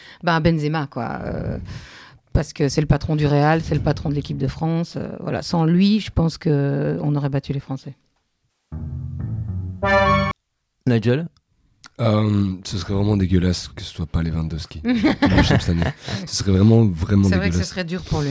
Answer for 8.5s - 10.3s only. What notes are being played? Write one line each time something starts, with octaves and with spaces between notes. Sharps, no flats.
F1 D#2
E1 A1 A2
F#2
C#2 G#2 G3 G#3 D5
C#2 G2 D3 C#6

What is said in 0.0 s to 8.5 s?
ben Benzema, quoi. Euh, parce que c'est le patron du Real, c'est le patron de l'équipe de France. euh, voilà. Sans lui, je pense que on aurait battu les Français.